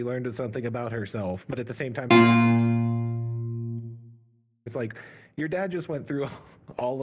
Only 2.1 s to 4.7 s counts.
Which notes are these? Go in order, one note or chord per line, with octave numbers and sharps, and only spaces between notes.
A#2 F4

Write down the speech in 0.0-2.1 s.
learned something about herself. But at the same time,